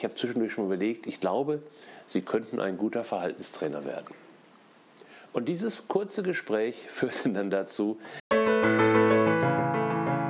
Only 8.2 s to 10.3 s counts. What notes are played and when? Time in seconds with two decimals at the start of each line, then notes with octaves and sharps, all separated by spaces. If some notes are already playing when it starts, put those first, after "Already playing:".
8.31 A3 C#5
8.46 A3 B4
8.62 A2 B4
8.78 A2 A4
8.94 A3 B4
9.10 A3 C#5
9.26 E3 B4
9.42 C#3
9.58 C#3
9.74 A3
9.90 E3
10.07 C#3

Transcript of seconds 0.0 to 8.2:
ich habe zwischendurch schon überlegt, ich glaube, Sie könnten ein guter Verhaltenstrainer werden. Und dieses kurze Gespräch führte dann dazu,